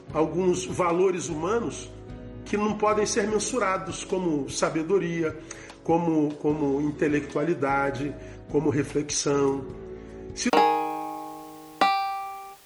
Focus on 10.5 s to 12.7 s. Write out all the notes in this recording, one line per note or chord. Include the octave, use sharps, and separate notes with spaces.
D#3 G#4
G4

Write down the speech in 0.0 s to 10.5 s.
alguns valores humanos que não podem ser mensurados, como sabedoria, como, como intelectualidade, como reflexão. Se